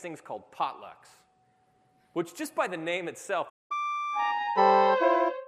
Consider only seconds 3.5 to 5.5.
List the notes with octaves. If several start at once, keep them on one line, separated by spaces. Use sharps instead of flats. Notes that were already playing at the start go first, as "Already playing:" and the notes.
D6
G#5 A#5
G3 A4 C5 C#5 B5
E4 F4